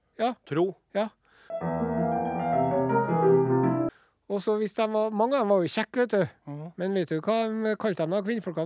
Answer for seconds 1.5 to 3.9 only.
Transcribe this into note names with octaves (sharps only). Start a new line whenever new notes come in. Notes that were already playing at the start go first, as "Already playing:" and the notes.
Already playing: E5
E2
A#3
E3 F5
E2 G5
G5
E2 F5
C3 E5
C3 C#5
G#3 A#4
E3 G#4
C3 G4
C3 F4
G2 E4